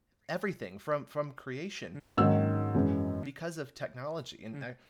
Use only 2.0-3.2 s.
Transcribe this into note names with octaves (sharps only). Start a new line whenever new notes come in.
G#2 D#3 F#3 A#3 C#4 E6
F#2 E3 G#3 C#4